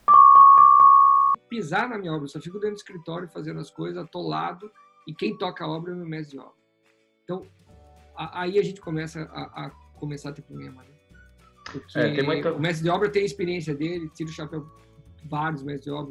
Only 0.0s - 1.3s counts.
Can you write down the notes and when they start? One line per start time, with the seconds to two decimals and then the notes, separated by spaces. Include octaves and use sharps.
0.08 D6
0.14 C#6
0.36 C#6
0.58 D6
0.80 C#6